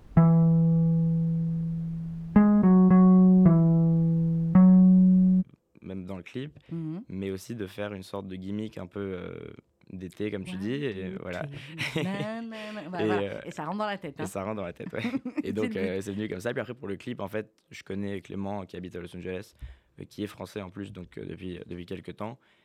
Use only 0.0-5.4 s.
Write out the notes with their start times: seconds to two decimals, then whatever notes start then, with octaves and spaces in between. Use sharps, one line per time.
0.17 E3
2.36 G#3
2.63 F#3
2.91 F#3
3.46 E3
4.55 F#3